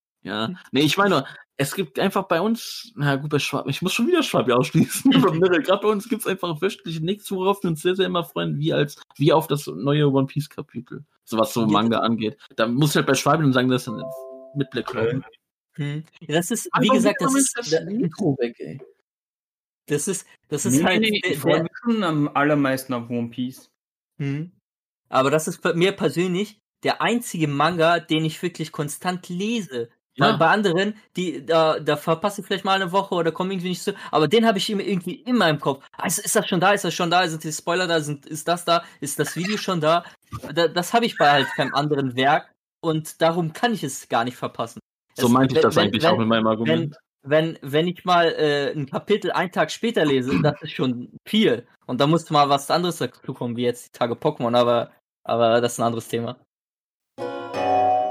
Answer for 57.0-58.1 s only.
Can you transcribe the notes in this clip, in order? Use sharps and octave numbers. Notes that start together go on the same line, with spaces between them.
C#4 F4 B4
G2 F3 C#4 D#5 F#5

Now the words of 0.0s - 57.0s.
Ja. Nee, ich meine, es gibt einfach bei uns, na gut, bei Schwab, ich muss schon wieder Schwabi ausschließen. Gerade bei uns gibt es einfach wöchentlich nichts, worauf wir uns sehr, sehr immer freuen, wie als, wie auf das neue One Piece Kapitel. So was so Ja. Manga angeht. Da muss ich halt bei Schwabi dann sagen, das ist mit Black Clover. Hm. Ja, Das ist, wie Einfach gesagt, das ist, das Intro weg, ey. Das ist, das ist Nee, halt, nee, ich freue mich schon am allermeisten auf One Piece. Hm. Aber das ist bei mir persönlich der einzige Manga, den ich wirklich konstant lese. Ja. Weil bei anderen, die, da, da verpasse ich vielleicht mal eine Woche oder komme irgendwie nicht so, aber den habe ich immer irgendwie immer im Kopf. Ah, ist, das schon da? Ist das schon da? Sind die Spoiler da? Sind, ist das da? Ist das Video schon da? da das habe ich bei halt keinem anderen Werk und darum kann ich es gar nicht verpassen. So meinte ich das wenn- eigentlich wenn, auch in meinem Argument. Wenn, wenn ich mal äh, ein Kapitel einen Tag später lese, das ist schon viel. Und da muss mal was anderes dazu kommen, wie jetzt die Tage Pokémon, aber, aber das ist ein anderes Thema.